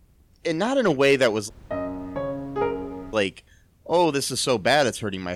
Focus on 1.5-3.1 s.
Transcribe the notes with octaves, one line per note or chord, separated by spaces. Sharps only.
F#2 D#5
C#3 C#5
G#4
F#2 A#4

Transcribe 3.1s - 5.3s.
like, "Oh, this is so bad, it's hurting my